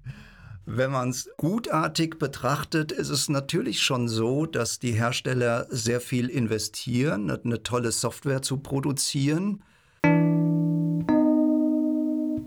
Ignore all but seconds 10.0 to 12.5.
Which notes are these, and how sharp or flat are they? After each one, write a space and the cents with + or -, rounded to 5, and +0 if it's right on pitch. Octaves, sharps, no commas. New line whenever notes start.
E3 +0 D4 +0
B3 +30 D#4 -25 D#5 +0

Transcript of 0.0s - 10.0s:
Wenn man es gutartig betrachtet, ist es natürlich schon so, dass die Hersteller sehr viel investieren, eine tolle Software zu produzieren